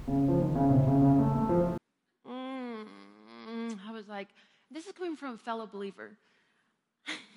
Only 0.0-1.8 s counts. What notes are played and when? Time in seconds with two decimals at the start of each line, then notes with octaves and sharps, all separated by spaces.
0.08 C#3
0.28 F3
0.40 D#3
0.55 C#3
0.70 C3
0.87 C#3
1.02 C#3
1.19 A3
1.35 A3
1.49 F3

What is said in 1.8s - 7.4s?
mm, I was like, this is coming from a fellow believer.